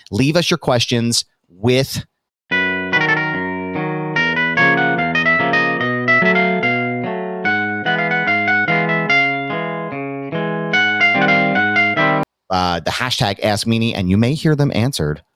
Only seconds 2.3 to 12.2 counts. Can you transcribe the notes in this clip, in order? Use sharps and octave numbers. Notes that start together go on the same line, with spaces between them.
F#2 B4
D#3 F#3 A#4 B4
A4
A#4
F#2
D#3 F#3
E2 A#4
B4
C#3 F3 A#3 C#5
F#5
E2 F5
D#5
E5
C#3 F3 A#3
D#5
B2 D#5
E5
F#3 A3 E5
F5
B2 F5
F#3 A3
G#2 F#5
E3 G#3 B3 F#5
F5
F#5
G#2 F5
F#5
E3 G#3 B3 F5
E5
C#3 F5
E3 G#3
C#3
E3 G#3
G#2 F#5
F5
D#3 G3 C4
F#5
F5
G#2 F#5
F5
D#3 G3 C4 E5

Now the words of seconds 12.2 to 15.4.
uh, the hashtag Ask Meanie, and you may hear them answered